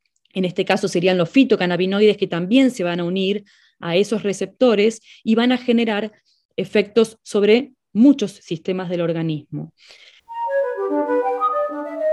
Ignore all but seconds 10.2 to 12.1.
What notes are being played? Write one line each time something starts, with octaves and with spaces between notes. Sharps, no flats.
A#5
C#5
B4
G4
D4
B4
G5
D#6
D5
D4
E5
D#5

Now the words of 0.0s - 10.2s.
En este caso serían los fitocannabinoides que también se van a unir a esos receptores y van a generar efectos sobre muchos sistemas del organismo.